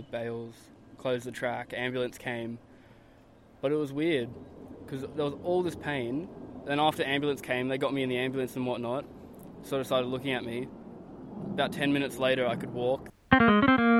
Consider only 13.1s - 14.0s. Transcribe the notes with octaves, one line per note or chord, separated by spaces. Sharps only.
C4
A#3
G#3
C#4
C4
A#3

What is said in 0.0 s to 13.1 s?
the bales, closed the track. Ambulance came, but it was weird. because there was all this pain. Then after ambulance came, they got me in the ambulance and whatnot. Sort of started looking at me. About ten minutes later, I could walk.